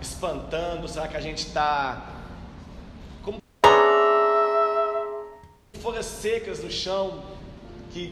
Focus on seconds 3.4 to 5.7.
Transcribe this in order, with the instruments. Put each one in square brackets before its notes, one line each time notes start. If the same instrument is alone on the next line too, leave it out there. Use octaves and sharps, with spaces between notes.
[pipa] B3 C#4 D4 [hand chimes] G#4 C6 [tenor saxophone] E5 [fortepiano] A#5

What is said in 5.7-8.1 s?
folhas secas no chão que,